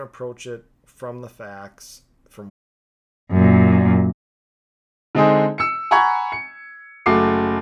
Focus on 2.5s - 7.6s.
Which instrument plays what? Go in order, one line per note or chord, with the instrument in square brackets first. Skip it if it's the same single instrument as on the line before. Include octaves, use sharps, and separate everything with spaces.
[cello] F#2 A#2
[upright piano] D3 G#3 C4 D#4 G#4 C5
E6 C#7
F#5 G#5 A#5 B5 C#6 G#6
C#7
F#1 A3 F#4 D6 C7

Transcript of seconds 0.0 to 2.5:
to approach it from the facts, from